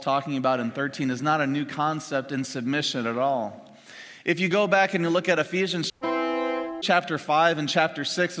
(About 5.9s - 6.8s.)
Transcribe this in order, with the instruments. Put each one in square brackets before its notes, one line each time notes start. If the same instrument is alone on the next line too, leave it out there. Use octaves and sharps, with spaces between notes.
[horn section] C4 [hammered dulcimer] E4 [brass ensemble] B4 G5 G#5